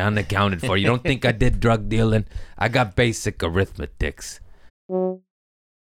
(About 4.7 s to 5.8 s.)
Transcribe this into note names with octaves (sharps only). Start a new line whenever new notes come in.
F#3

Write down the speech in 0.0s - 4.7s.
unaccounted for. You don't think I did drug dealing? I got basic arithmetics.